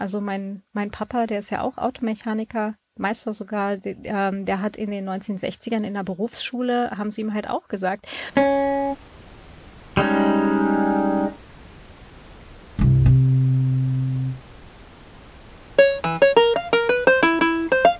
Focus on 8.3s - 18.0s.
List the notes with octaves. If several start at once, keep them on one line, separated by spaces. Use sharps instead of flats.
C#4
G3 G#3 C#4 D#4
C2 G2
C3
C#5
E3
C#5
A#4
F5
A#4
B4
C5
E4
E4
C5
F5